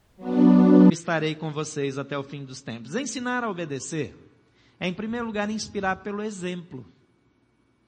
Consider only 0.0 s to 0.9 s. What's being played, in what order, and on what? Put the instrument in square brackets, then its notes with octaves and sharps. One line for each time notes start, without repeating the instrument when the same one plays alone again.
[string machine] F#3 B3 D4